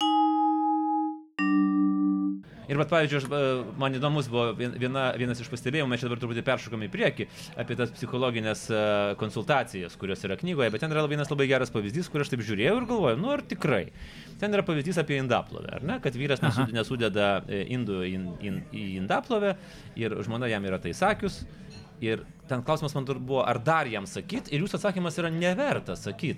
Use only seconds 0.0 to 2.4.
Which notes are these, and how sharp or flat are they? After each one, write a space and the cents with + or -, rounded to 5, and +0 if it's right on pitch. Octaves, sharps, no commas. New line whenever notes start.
D#4 +10 G#5 +0
G3 -40 D4 +0